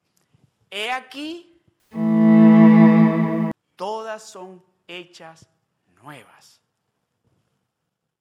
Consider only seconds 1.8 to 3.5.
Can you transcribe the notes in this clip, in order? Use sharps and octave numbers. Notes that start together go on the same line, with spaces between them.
E3 A3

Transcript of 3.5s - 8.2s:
todas son hechas nuevas.